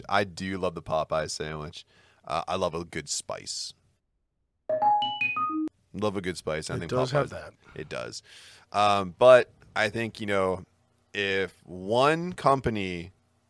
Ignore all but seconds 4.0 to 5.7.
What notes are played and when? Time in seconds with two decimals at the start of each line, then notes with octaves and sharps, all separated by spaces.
4.69 D#5
4.82 G#5
5.02 F#7
5.21 D#7
5.36 D#6
5.49 D#4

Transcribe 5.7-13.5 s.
Love a good spice. I It think does have that. It does. Um, but I think you know if one company